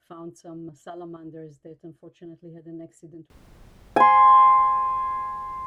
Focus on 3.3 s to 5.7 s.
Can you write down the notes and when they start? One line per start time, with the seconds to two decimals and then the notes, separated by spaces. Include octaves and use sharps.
3.96 G#5 C6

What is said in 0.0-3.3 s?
found some salamanders that unfortunately had an accident